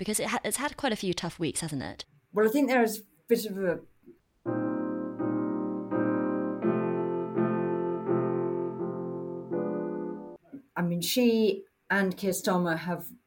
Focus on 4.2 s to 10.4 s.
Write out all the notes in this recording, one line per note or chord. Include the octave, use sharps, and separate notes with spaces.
A#2 G3 C4 D#4
A#2 G3 C4 D#4
A#2 G3 C4 D#4
C3 F3 A3
C3 F3 A3
C3 F3 A3
C3 F3 A3
F3 G#3 B3 D4